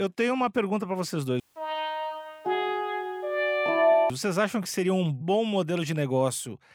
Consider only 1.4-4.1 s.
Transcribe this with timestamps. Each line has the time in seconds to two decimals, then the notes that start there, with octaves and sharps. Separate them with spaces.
1.57 D#4
2.46 F#4 G#4
3.23 D5
3.66 E4 A5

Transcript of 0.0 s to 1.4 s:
Eu tenho uma pergunta pra vocês dois.